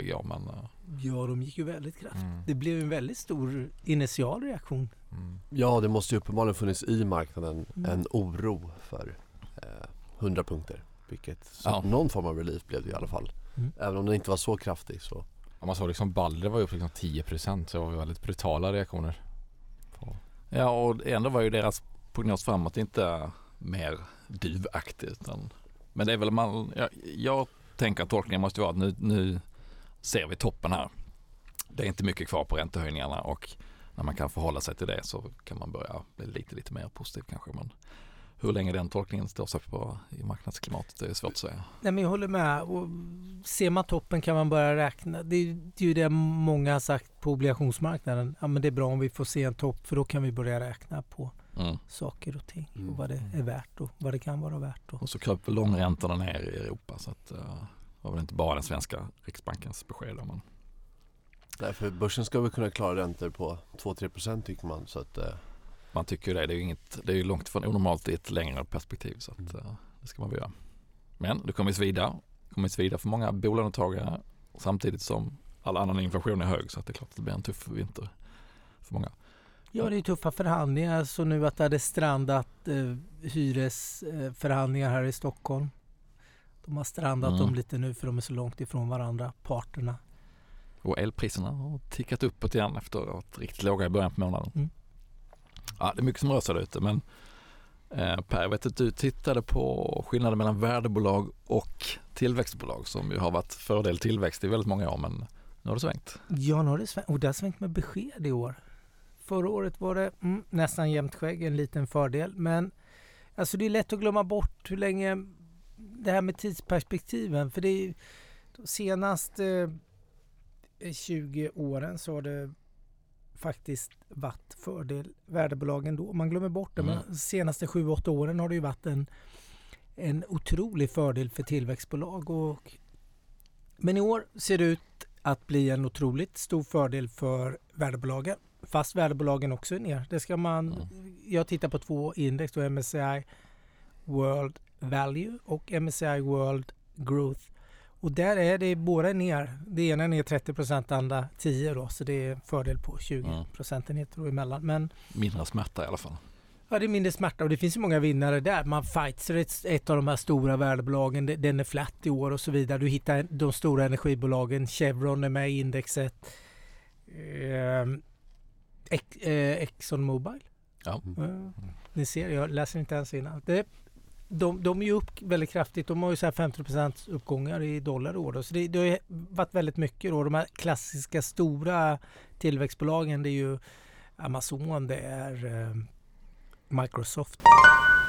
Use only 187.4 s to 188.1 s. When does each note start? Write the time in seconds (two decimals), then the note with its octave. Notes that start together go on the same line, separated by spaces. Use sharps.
187.46 A#5
187.52 D6
187.58 C6
187.64 F#6